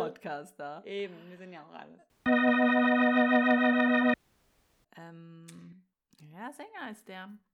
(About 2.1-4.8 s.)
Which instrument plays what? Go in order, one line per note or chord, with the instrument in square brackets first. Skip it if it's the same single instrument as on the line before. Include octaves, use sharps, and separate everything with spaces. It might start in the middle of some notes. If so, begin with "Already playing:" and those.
[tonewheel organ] B3 D#5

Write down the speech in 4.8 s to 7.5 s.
Ähm, ja, Sänger ist der.